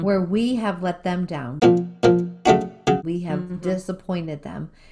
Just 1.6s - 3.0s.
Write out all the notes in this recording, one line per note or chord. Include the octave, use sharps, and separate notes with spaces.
A#2 F3 A#3
A#2 F3 A#3
C#3 F#3 A3 D4 F#4
C#3 F#3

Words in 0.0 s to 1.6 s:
where we have let them down.